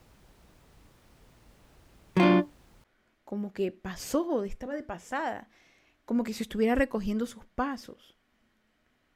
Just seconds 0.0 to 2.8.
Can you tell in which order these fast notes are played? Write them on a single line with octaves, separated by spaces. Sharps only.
F#3 F4 D4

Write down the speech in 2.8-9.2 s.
como que pasó, estaba de pasada, como que se estuviera recogiendo sus pasos.